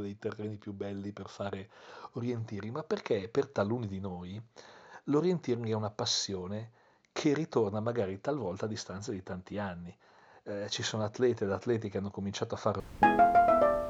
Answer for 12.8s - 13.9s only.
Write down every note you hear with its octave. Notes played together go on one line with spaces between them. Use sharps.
G#3 B3 E4 G#5
F5
F5
B3 E4 E5
D5